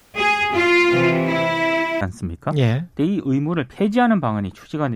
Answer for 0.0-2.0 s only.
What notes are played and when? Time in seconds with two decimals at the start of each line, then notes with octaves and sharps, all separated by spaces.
0.18 G#4
0.54 F4
0.89 C3 E3
1.26 E4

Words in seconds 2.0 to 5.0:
않습니까? 예. 근데 이 의무를 폐지하는 방안이 추지가,